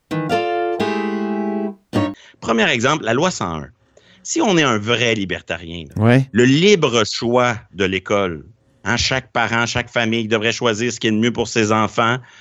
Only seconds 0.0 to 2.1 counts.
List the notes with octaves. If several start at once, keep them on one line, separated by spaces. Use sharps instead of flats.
D#3 E3
F4 A4 D5 F5
G#3 A3 E4 G4 G#4
G2 G3 D#4 G4 C#5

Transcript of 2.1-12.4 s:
Premier exemple, la loi 101. Si on est un vrai libertarien, là, Ouais. le libre choix de l'école, hein, chaque parent, chaque famille devrait choisir ce qui est le mieux pour ses enfants